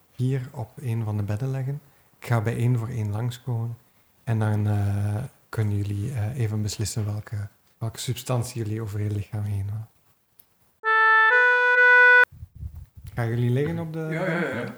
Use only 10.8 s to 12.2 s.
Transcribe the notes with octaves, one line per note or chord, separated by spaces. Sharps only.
A4
B4
B4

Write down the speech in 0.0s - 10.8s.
vier op een van de bedden leggen. Ik ga bij één voor één langskomen en dan eh, kunnen jullie eh, even beslissen welke, welke substantie jullie over je lichaam heen willen.